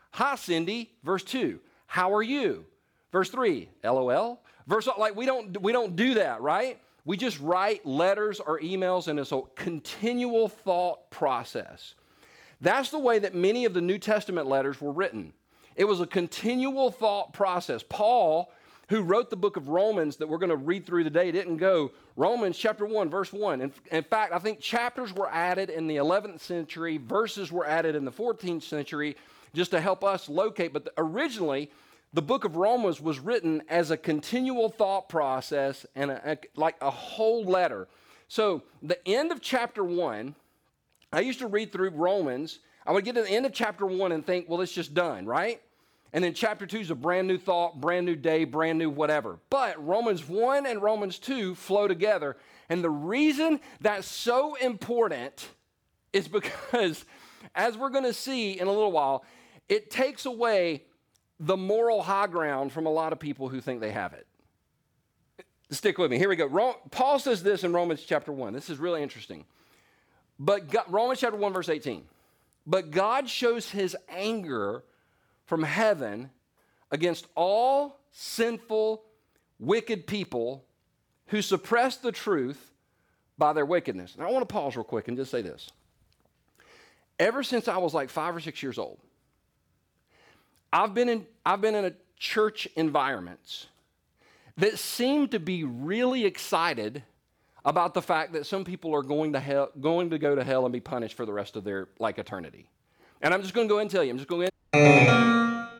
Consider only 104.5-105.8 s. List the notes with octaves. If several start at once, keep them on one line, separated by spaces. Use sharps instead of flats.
D3
C#3
B2
A#3